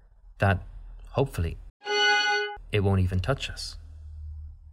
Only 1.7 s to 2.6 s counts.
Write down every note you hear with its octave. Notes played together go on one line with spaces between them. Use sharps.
G#4 F#6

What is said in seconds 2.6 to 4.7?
it won't even touch us.